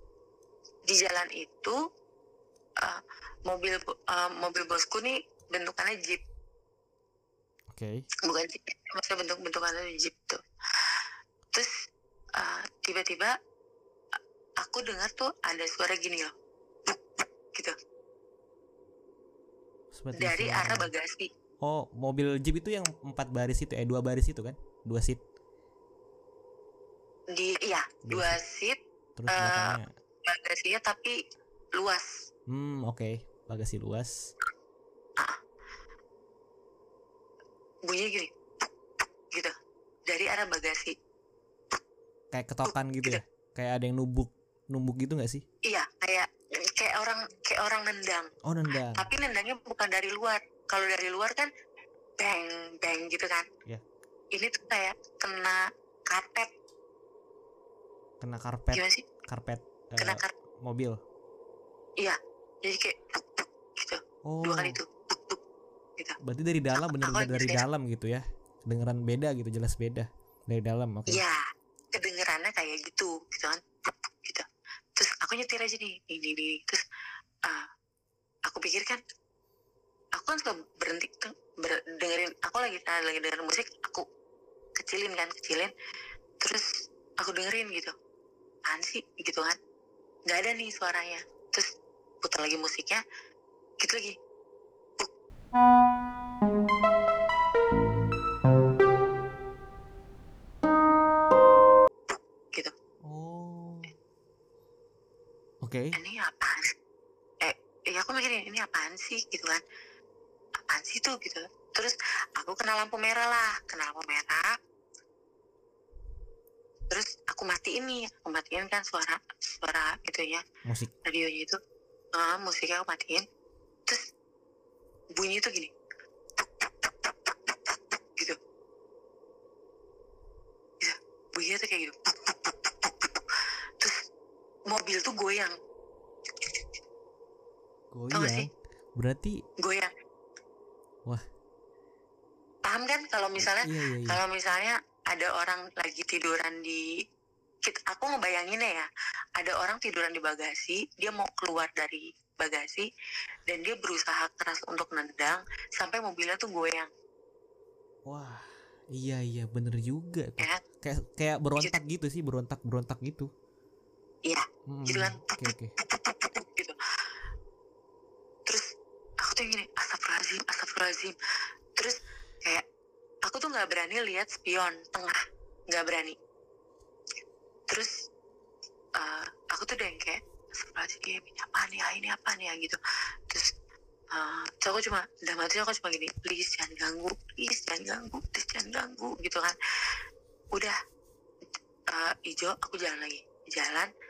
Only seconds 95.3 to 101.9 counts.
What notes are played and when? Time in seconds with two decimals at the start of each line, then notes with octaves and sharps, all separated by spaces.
95.54 B3
96.42 G#3
96.69 C6
96.83 E5
97.08 E5
97.29 B5
97.55 A#4
97.71 A1
98.12 E6
98.44 C3
98.80 G4
100.63 D#4
101.31 C5